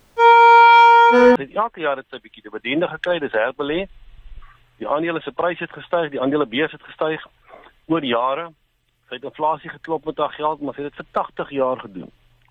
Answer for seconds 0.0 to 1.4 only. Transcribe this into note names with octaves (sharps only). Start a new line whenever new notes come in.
A#4
B3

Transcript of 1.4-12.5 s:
Sy het elke jaar dit sy bietjie dividende gekry, dis herbelê. Die aandele se pryse het gestyg, die aandelebeurs het gestyg oor jare. Sy het inflasie geklop met haar geld, maar sy het dit vir 80 jaar gedoen.